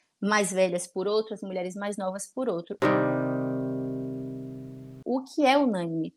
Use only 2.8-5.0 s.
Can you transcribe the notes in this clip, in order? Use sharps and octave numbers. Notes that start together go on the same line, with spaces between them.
C3 D#3 G3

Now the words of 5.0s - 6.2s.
O que é unânime?